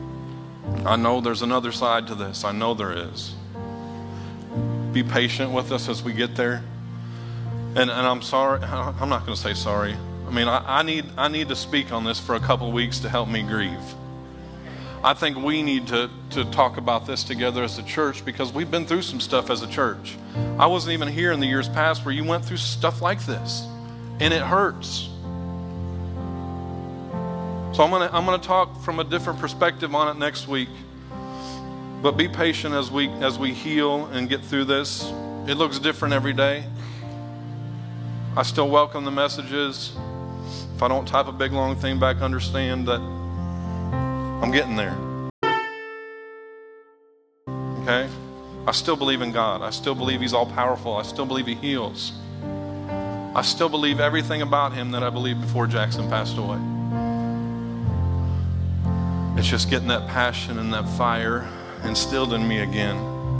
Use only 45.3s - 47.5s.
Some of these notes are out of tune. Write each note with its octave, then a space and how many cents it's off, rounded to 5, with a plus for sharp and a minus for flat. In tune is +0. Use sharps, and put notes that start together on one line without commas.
A4 +10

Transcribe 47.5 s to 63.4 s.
Okay? I still believe in God. I still believe He's all powerful. I still believe He heals. I still believe everything about Him that I believed before Jackson passed away. It's just getting that passion and that fire instilled in me again